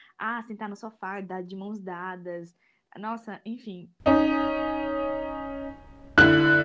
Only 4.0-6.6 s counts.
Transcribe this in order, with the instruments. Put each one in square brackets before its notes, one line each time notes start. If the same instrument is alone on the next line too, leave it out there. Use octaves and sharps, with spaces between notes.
[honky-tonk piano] C#4 D#4
[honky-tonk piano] D3 E4 [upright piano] F#6